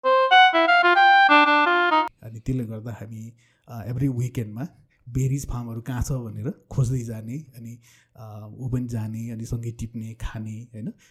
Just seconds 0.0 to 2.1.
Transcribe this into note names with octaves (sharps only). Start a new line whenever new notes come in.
C5
F#5
E4
F5
F4
G5
D4
D4
F4
D#4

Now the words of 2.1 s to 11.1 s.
अनि त्यसले गर्दा हामी एभ्री विकेन्डमा बेरिज फार्महरू कहाँ छ भनेर खोज्दै जाने अनि ऊ पनि जाने अनि सँगै टिप्ने खाने होइन?